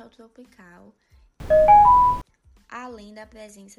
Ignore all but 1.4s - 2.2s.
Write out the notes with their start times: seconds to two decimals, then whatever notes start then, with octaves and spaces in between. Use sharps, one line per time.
1.50 D#5
1.68 G#5
1.85 B5